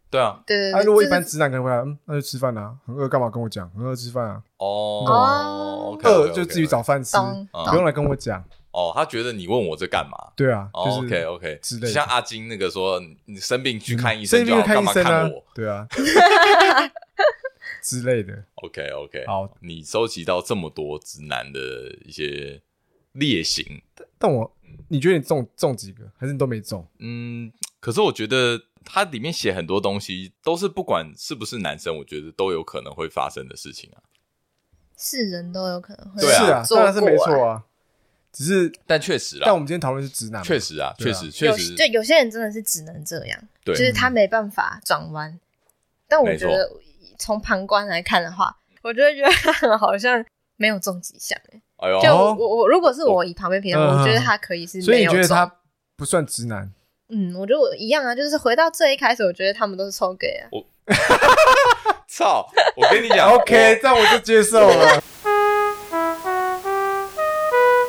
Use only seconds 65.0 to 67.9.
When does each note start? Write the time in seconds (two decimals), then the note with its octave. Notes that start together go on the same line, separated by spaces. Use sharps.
65.26 G#4
65.92 E4
66.26 F#4
66.65 G4
67.18 D#5
67.52 B4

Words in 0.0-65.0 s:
对啊，对。啊，如果一般直男可能会，嗯，那就吃饭啊。很饿干嘛跟我讲？很饿吃饭啊。哦，饿就自己找饭吃，不用来跟我讲。哦，他觉得你问我这干嘛？对啊，就是 OK OK 之类。像阿金那个说，你生病去看医生，就要干嘛看我？对啊，之类的。OK OK，好，你收集到这么多直男的 一些劣行，但我。你觉得你中中几个，还是你都没中？嗯，可是我觉得它里面写很多东西，都是不管是不是男生，我觉得都有可能会发生的事情啊。是人都有可能会，对啊，当然是没错啊。只是，但确实啊，但我们今天讨论是直男，确实啊，确实确实，就有些人真的是只能这样，对，就是他没办法转弯。但我觉得从旁观来看的话，我觉得觉得好像没有中几项诶。哎呦，就我我如果是我以旁边评论，我觉得他可以是没有，所以你觉得他不算直男？嗯，我觉得我一样啊，就是回到最一开始，我觉得他们都是臭 gay 啊。我操！我跟你讲，OK，这样我就接受了。